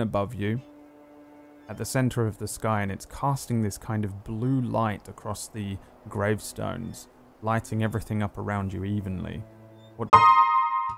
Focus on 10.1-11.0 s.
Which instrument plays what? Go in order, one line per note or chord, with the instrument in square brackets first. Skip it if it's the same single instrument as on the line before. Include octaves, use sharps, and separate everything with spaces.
[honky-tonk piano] A#5 C6 D#6